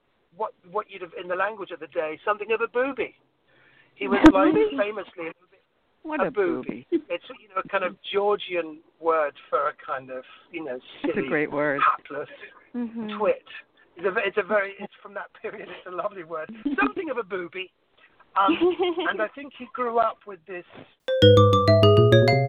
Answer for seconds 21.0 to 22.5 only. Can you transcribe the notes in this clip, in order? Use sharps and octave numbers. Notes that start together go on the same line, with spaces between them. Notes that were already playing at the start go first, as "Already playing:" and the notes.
C5
G#2 B4
G#2 D6
G2 D6
G#2 E5
G#2 G#4
A#2 G#4
A#2 C#5
B2
C3 F5